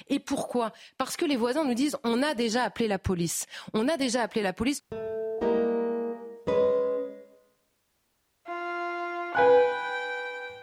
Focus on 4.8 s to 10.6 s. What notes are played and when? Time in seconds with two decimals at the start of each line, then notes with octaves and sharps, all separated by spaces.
4.92 A3
5.41 G3 G#3 A#3 E4 G4
6.47 G#3 C#4 B4
8.47 F4
9.35 B4 G5 G#5 F#6